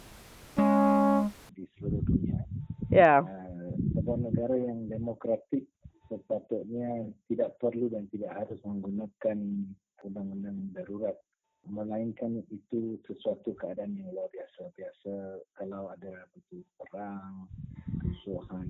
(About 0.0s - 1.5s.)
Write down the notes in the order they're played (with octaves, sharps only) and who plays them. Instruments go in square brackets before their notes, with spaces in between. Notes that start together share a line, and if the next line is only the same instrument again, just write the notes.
[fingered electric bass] G#3 [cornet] C#4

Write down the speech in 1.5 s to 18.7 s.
di seluruh dunia. Ya. Uh, negara yang demokratik sepatutnya tidak perlu dan tidak harus menggunakan undang-undang darurat melainkan itu sesuatu keadaan yang luar biasa. Biasa kalau ada betul perang, kesusahan